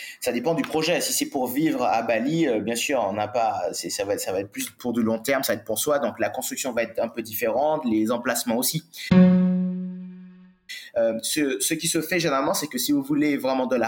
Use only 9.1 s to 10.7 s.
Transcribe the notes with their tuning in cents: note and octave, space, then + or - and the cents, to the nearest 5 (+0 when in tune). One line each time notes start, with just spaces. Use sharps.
F#3 -25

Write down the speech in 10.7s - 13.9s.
Euh, ce, ce qui se fait généralement, c'est que si vous voulez vraiment de la